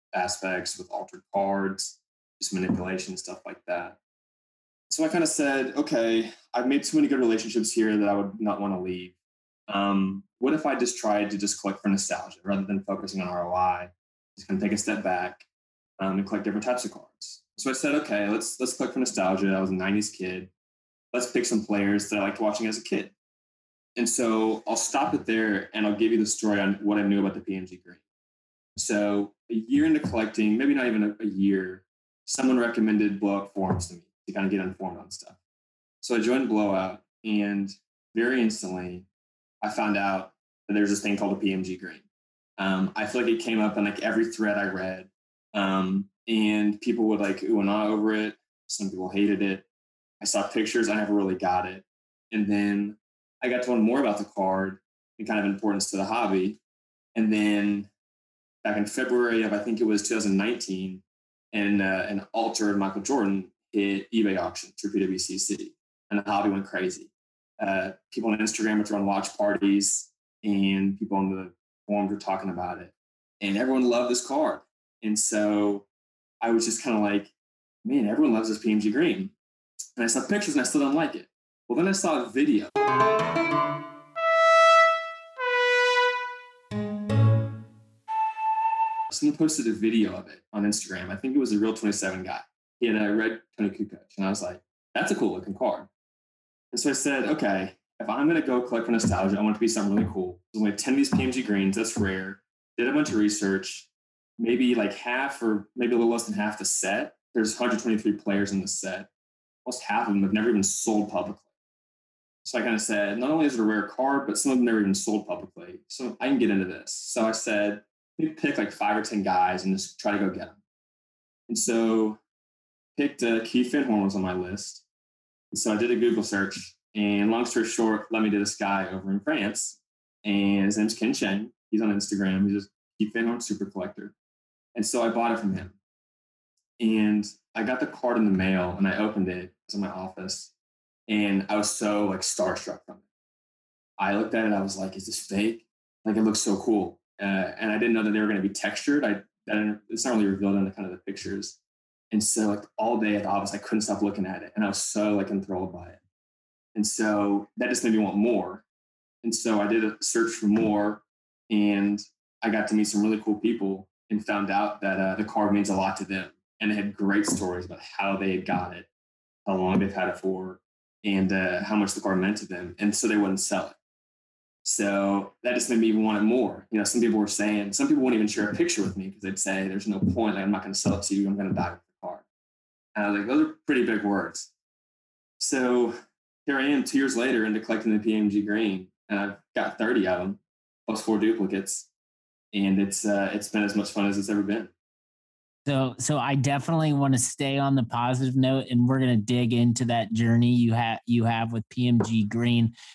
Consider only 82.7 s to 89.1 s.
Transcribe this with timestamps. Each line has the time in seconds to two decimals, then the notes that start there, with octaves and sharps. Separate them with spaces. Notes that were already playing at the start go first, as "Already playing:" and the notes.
82.76 G#4
82.87 C3
83.00 A3
83.19 E2
83.36 E4
83.51 D3
84.18 E5
85.39 B4
86.71 G#3
87.09 A2 C#4
88.08 A5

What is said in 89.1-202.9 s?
Someone posted a video of it on Instagram. I think it was a real 27 guy. He had a red Toni Kukoc. And I was like, that's a cool looking card. And so I said, okay, if I'm going to go collect for nostalgia, I want it to be something really cool. So I'm 10 of these PMG greens. That's rare. Did a bunch of research. Maybe like half or maybe a little less than half the set. There's 123 players in the set. Almost half of them have never even sold publicly. So I kind of said, not only is it a rare card, but some of them never even sold publicly. So I can get into this. So I said, me pick like five or 10 guys and just try to go get them. And so picked uh, Keith Van Horn was on my list. And so I did a Google search. And long story short, let me to this guy over in France. And his name's Ken Cheng. He's on Instagram. He's a Keith Van Horn super collector. And so I bought it from him. And I got the card in the mail and I opened it. It was in my office. And I was so like starstruck from it. I looked at it. I was like, is this fake? Like it looks so cool. Uh, and I didn't know that they were going to be textured. I, I it's not really revealed in the kind of the pictures. And so like all day at the office, I couldn't stop looking at it. And I was so like enthralled by it. And so that just made me want more. And so I did a search for more and I got to meet some really cool people and found out that uh, the card means a lot to them. And they had great stories about how they had got it, how long they've had it for, and uh, how much the car meant to them. And so they wouldn't sell it. So that just made me want it more. You know, some people were saying, some people wouldn't even share a picture with me because they'd say, there's no point. Like, I'm not going to sell it to you. I'm going to die with the car. And I was like, those are pretty big words. So here I am two years later into collecting the PMG green, and I've got 30 of them, plus four duplicates. And it's uh, it's been as much fun as it's ever been. So, so I definitely want to stay on the positive note, and we're going to dig into that journey you have you have with PMG Green.